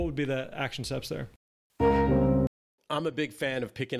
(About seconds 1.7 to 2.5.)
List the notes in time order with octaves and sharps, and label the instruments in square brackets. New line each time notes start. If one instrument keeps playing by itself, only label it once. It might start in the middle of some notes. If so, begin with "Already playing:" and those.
[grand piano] C#2 [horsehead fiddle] A#4
[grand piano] C#3 G3 C4